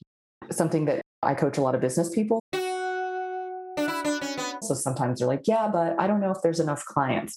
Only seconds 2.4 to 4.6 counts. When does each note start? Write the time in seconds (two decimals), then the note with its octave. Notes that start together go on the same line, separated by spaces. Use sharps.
2.53 F#4
3.77 D4
3.88 E4
4.04 D4
4.21 C#4
4.37 B3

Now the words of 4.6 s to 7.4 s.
So sometimes they're like, yeah, but I don't know if there's enough clients.